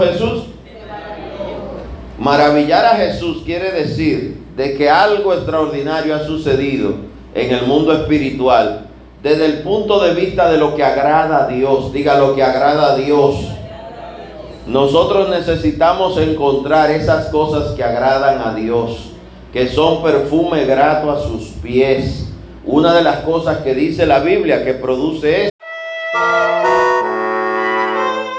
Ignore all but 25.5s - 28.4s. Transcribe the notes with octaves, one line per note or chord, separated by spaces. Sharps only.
E5
F3 A#4 D6
F#4 B4 A#5
A2 F#4
B5
C5